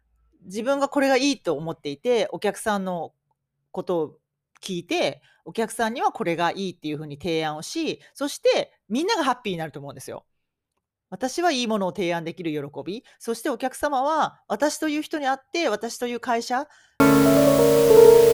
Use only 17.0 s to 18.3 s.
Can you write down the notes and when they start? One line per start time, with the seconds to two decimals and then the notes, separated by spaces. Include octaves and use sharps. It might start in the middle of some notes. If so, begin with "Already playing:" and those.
Already playing: D3 A3 C#4 E4 A#4 C#5
17.26 E5
17.37 D5
17.47 C#5
17.59 A#4
17.90 A4
17.97 A#4
18.05 A4